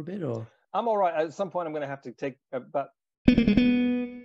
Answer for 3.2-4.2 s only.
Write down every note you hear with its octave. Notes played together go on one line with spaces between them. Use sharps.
B3
A#3
G#3
B3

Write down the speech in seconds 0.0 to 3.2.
bit, or I'm all right. At some point, I'm going to have to take about